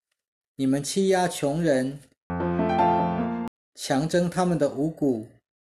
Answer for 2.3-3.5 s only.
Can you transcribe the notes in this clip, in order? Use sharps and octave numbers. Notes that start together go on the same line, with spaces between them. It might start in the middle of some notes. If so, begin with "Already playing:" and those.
Already playing: F2
F3
A3
G5
F3 F5 A5
F3
A#3